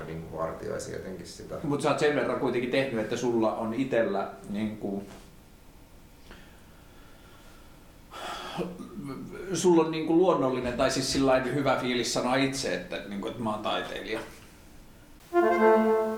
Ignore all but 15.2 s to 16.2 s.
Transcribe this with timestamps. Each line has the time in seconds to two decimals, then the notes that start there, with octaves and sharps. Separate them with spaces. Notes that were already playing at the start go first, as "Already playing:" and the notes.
15.34 F4
15.42 A3
15.50 C5
15.58 A3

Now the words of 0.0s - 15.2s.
niinku vartioisin jotenkin sitä. Mutta sä oot sen verran kuitenkin tehnyt, että sulla on itsellä niinku sulla on niinku luonnollinen tai siis sillä hyvä fiilis sanoa itse, että, niinku, että mä oon taiteilija.